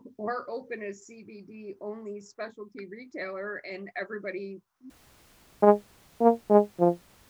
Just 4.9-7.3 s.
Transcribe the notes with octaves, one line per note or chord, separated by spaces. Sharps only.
G#3
A#3
G#3
F3